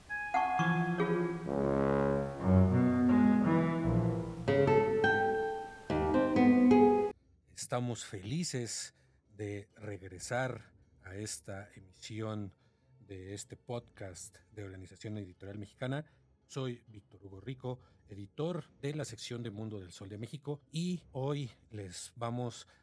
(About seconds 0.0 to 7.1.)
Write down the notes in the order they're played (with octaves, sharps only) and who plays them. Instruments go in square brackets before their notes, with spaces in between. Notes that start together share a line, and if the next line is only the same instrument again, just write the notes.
[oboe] G#5
[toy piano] F#5 A5 C#6
[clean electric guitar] E3 F3 [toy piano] C#6
[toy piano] F4 G#4 C#5
[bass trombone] C#2
[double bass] F#2
B2
G#3
E3
A#1
[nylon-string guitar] C#3
A4
G5
D#2
C4
B3
G#4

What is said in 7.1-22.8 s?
estamos felices de regresar a esta emisión de este podcast de Organización Editorial Mexicana. Soy Víctor Hugo Rico, editor de la sección de Mundo del Sol de México y hoy les vamos